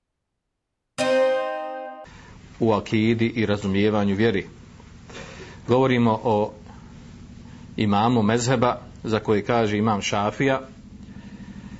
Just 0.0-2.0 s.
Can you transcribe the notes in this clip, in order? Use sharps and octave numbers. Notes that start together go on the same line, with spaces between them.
C4 D#4 C5